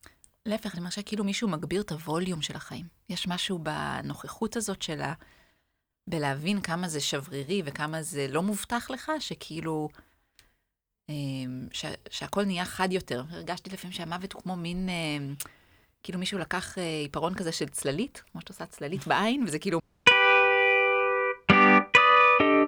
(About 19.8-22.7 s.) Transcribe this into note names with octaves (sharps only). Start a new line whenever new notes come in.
G4 B4
G3 B3 D4 G4
B4 D5 D#6
D4 G4 A4 D#5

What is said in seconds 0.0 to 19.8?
להפך, אני מרגישה כאילו מישהו מגביר את הווליום של החיים. יש משהו בנוכחות הזאת שלה, בלהבין כמה זה שברירי וכמה זה לא מובטח לך, שכאילו, אמ, ש, שהכל נהיה חד יותר. הרגשתי לפעמים שהמוות הוא כמו מין, אמ, כאילו מישהו לקח אה, עיפרון כזה של צללית, כמו שאת עושה צללית בעין, וזה כאילו